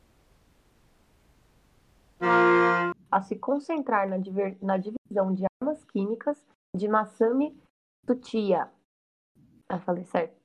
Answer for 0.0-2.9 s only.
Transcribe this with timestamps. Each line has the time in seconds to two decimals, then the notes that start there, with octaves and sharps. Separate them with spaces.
2.22 F3 A#3 F4